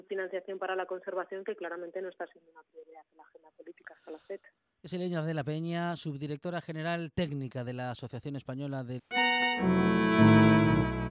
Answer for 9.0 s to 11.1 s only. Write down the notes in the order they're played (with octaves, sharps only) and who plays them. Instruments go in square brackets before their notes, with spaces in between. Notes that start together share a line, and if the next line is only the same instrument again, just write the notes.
[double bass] B3 [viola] F#5 A#5
[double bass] F1 F#3 [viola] A3 E4
[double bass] A1 [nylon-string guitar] A2 D#3
[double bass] B1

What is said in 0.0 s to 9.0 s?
financiación para la conservación, que claramente no está siendo una prioridad en la agenda política hasta la fecha. Es Elena de la Peña, subdirectora general técnica de la Asociación Española de